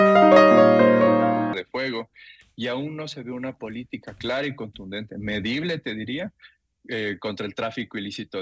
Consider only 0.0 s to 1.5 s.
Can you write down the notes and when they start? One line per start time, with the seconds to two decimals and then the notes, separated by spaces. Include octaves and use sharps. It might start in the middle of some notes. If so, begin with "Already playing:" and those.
Already playing: G3 D#5
0.15 F5
0.22 D#4
0.32 C#5
0.36 D#5
0.51 A#2
0.57 C#5
0.79 A#3 C5
1.01 C#5
1.07 D#4
1.22 F5
1.36 D#4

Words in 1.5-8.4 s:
de fuego y aún no se ve una política clara y contundente, medible, te diría, eh, contra el tráfico ilícito